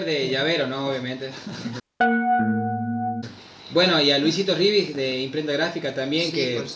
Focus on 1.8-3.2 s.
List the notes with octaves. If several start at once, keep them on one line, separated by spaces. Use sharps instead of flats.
A#3 F#5
A2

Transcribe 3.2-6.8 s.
Bueno, y a Luisito Ribis de Imprenta Gráfica también, Sí, que